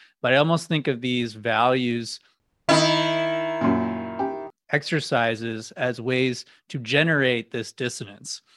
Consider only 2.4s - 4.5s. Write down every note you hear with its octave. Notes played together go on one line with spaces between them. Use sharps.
D#3 D#4 E4
F#2 A#2
G4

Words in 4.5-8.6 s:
exercises as ways to generate this dissonance.